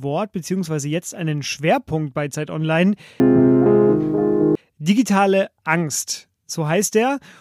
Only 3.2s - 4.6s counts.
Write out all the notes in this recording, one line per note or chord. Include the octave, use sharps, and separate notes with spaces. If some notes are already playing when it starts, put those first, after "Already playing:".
Already playing: C3 G#3 C4 F4
C3
G#3 C4 F4
D#3
G#3 F4
D#3